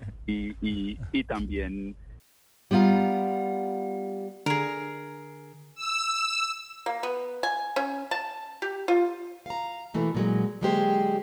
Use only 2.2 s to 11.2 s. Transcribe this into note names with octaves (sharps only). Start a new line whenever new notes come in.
G3 B3 F4 F5 A#5
D3 G#4 A#4
E6
A#3
B3
G#5
C#4
A5
G4
F4
F5 A#5
B2 E3 A3 A#3
A#2 F#3 G#3
D3 F#3 G#3 A#3 G4 C5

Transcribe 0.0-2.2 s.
y, y, y también